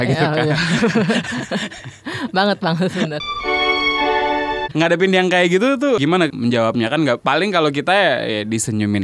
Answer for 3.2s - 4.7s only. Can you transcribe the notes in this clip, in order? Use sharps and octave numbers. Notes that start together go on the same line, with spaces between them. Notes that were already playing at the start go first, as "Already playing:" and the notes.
Already playing: D6
D4 F#4 A4 C#6
D4 F#4 A4 A5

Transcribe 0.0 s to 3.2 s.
Gitu Iya, kan. iya. banget banget bener.